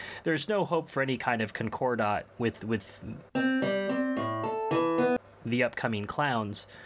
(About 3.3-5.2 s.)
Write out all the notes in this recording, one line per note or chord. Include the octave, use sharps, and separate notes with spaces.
C4
G3
C4
A2
A4
E3
B3